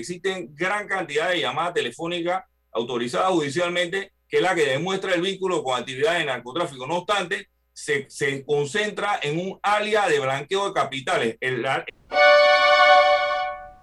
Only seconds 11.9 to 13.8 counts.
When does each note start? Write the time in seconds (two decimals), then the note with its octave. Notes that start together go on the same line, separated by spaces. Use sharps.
12.15 D5 F#5 C#6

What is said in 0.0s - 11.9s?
Existen gran cantidad de llamadas telefónicas autorizadas judicialmente, que es la que demuestra el vínculo con actividades de narcotráfico. No obstante, se, concentra en un área de blanqueo de capitales. El,